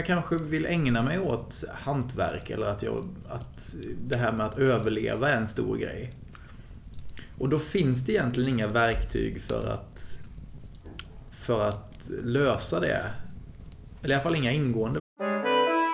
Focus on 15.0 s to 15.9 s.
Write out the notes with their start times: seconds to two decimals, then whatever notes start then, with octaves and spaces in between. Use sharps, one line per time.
15.19 G3 G#3 D4 G#4 C#5
15.42 D3 C4 G4 B4
15.67 E4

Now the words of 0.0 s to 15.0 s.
jag kanske vill ägna mig åt hantverk eller att, jag, att det här med att överleva är en stor grej. Och då finns det egentligen inga verktyg för att, för att lösa det. Eller i alla fall inga ingående